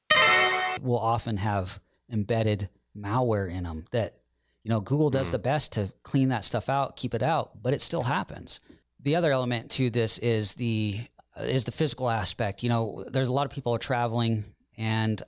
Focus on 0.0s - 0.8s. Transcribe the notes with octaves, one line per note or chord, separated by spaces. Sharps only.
D#5
C5
A4
F#4